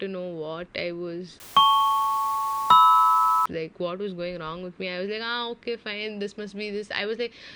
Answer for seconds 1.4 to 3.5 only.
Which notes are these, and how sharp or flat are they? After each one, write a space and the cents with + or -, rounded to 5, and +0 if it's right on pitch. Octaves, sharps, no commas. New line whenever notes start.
A5 +0 C#6 +0
B5 +15 E6 -25